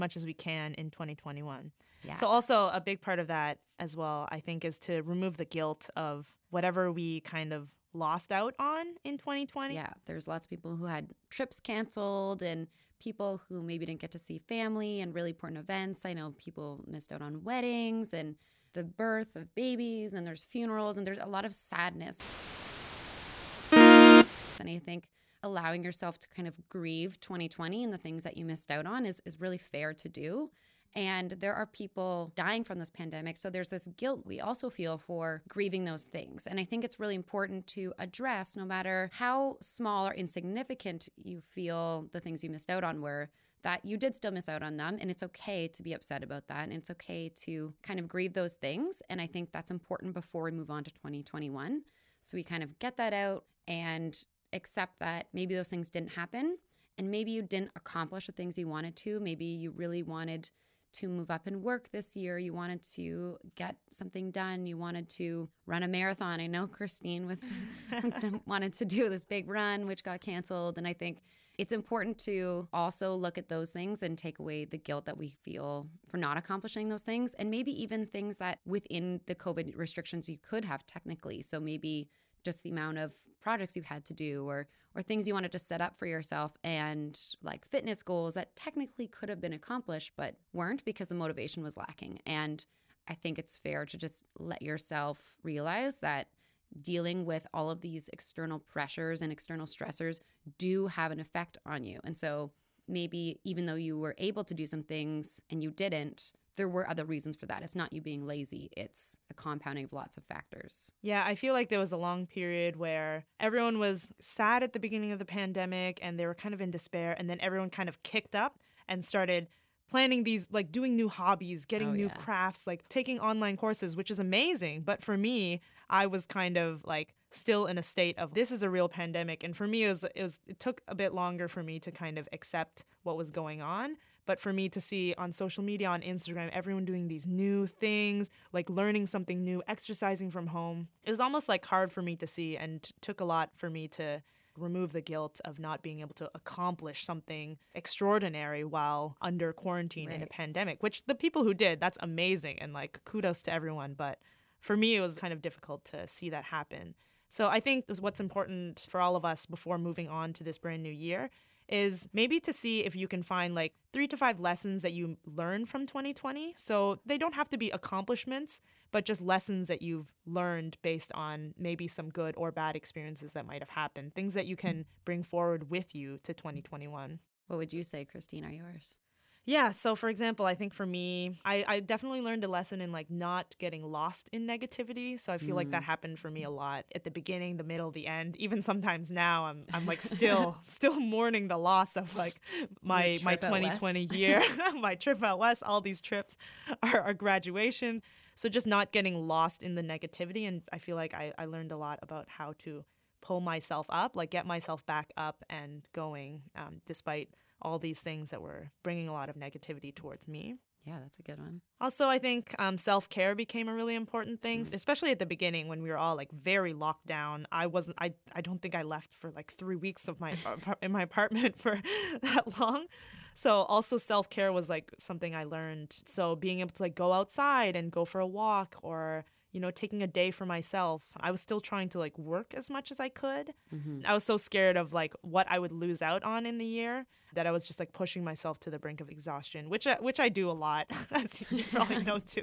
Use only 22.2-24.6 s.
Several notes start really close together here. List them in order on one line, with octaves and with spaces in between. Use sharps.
D#4 A#3 F4